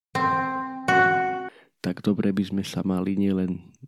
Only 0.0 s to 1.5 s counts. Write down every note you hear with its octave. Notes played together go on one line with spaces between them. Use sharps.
C4
F#4